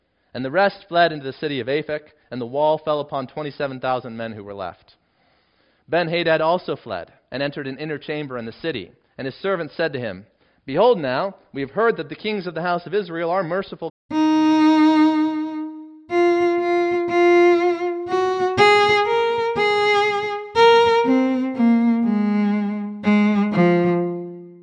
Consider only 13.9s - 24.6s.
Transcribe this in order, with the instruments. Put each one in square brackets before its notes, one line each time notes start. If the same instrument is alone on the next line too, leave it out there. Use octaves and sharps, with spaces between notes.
[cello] D#4
F4
F4
F4
F#4
G#4
A#4
G#4
A#4
C4
A#3
G#3
G#3
F3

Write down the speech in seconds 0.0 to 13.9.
And the rest fled into the city of Aphek, and the wall fell upon 27,000 men who were left. Ben Hadad also fled, and entered an inner chamber in the city. And his servants said to him, Behold, now, we have heard that the kings of the house of Israel are merciful